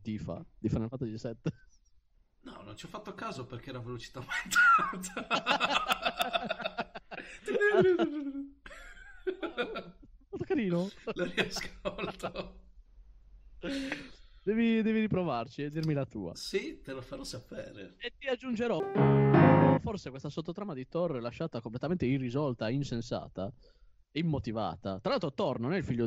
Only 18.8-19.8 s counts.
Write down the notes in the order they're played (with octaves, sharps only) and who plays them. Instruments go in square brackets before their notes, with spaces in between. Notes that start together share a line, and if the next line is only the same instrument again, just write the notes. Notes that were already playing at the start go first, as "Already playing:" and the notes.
Already playing: [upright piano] G4
[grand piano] C#2 C#3 G#3
[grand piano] A#1 G#2 D#3 G#3 [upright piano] F4
[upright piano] C4
C#4
C4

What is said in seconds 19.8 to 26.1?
forse questa sottotrama di Thor lasciata completamente irrisolta, insensata, immotivata. Tra l'altro Thor non è il figlio